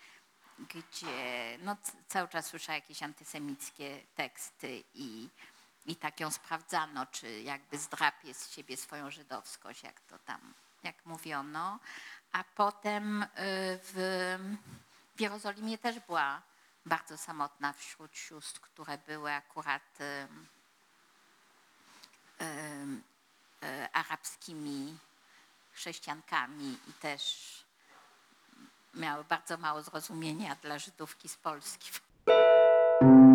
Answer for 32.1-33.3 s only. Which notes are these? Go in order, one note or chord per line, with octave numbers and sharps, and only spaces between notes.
A4 B4 E5
C3